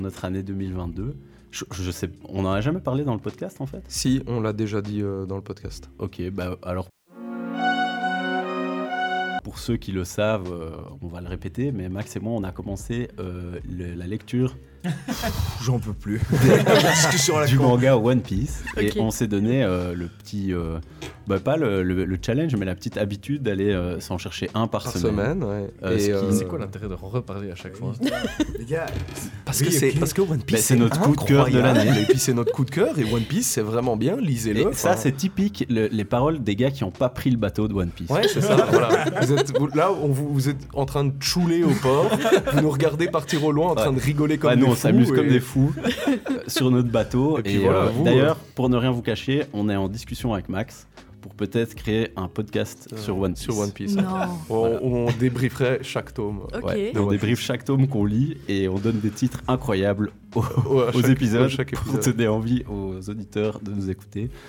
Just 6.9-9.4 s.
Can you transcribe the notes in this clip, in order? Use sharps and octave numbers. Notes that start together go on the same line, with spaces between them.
F3 A#3 C#4
F#5
F#3 C4 F#5
D#5
F#3 C4 F#5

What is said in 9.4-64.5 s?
pour ceux qui le savent, on va le répéter, mais Max et moi, on a commencé le- la lecture J'en peux plus. À la du con. manga One Piece et on s'est donné euh, le petit, euh, bah, pas le, le- le challenge, mais la petite habitude d'aller euh, s'en chercher un par, Par semaine. semaine, ouais. Euh, Et, euh, C'est quoi l'intérêt de reparler à chaque fois Les gars, Parce Oui, que c'est parce que One Piece Bah, c'est notre coup de cœur de l'année. Et puis c'est notre coup de cœur et One Piece c'est vraiment bien, lisez-le. Et ça, c'est typique, le- les paroles des gars qui n'ont pas pris le bateau de One Piece. Ouais, c'est ça. voilà. Vous êtes, vous- là, on vous, vous êtes en train de chouler au port. Vous nous regardez partir au loin en train Ouais. de rigoler comme Ouais, des nous, on s'amuse comme des fous euh, sur notre bateau. Et Et, puis voilà, euh, d'ailleurs, pour ne rien vous cacher, on est en discussion avec Max pour peut-être créer un podcast Euh, sur One Piece. Sur One Piece. Non. On, on débrieferait chaque tome. Ok. Ouais, De on débriefe chaque tome qu'on lit et on donne des titres incroyables aux, Ouais, à aux chaque- épisodes chaque pour épisode. donner envie aux auditeurs de nous écouter.